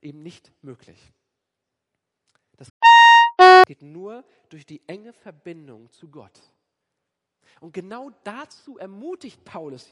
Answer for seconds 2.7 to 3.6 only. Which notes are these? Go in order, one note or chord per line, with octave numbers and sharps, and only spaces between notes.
A#5
F#4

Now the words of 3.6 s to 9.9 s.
geht nur durch die enge Verbindung zu Gott. Und genau dazu ermutigt Paulus